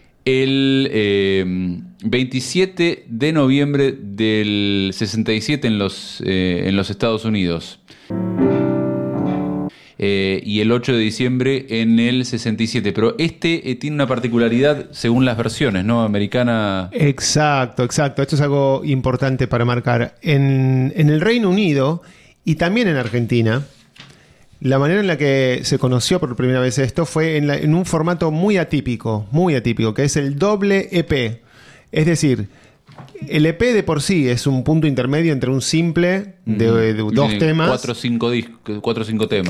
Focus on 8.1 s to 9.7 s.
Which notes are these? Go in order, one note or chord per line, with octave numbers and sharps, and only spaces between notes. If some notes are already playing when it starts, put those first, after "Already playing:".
Already playing: A2 F#3 C4 E4
C3 E3 G3 D4
D2 D3 F#3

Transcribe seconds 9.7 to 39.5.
Eh, y el 8 de diciembre en el 67. Pero este eh, tiene una particularidad según las versiones, ¿no? Americana. Exacto, exacto. Esto es algo importante para marcar. En, en el Reino Unido y también en Argentina, la manera en la que se conoció por primera vez esto fue en, la- en un formato muy atípico, muy atípico, que es el doble EP. Es decir, el EP de por sí es un punto intermedio entre un simple de, de dos Tiene temas. Cuatro o cinco, discos, cuatro o cinco temas.